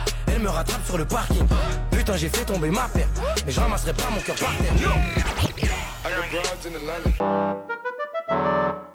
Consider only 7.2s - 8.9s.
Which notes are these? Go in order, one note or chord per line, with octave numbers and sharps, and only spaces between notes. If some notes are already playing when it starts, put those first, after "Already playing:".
Already playing: G2 E3 G3
A#4
B4
D5
E5
E2 D3 F#3 E5
D5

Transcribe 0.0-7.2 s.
Elle me rattrape sur le parking. Putain, j'ai fait tomber ma paire. Mais je ramasserai pas mon cœur par terre. I got broads in